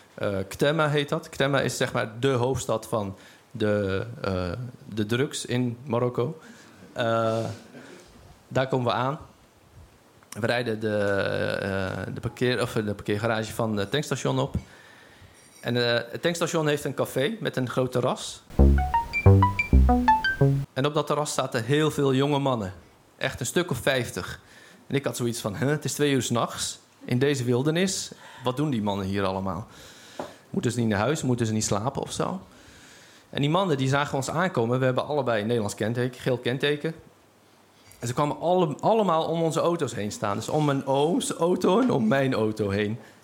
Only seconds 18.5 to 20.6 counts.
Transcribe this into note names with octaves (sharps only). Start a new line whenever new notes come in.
C#2
F#5
A#5
D7
G2
B5
D7
C2
B3
A5
G6
C#3